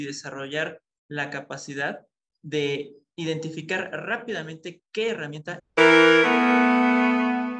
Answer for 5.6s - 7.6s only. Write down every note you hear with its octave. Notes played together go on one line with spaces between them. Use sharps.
E3 A#4
A3 B3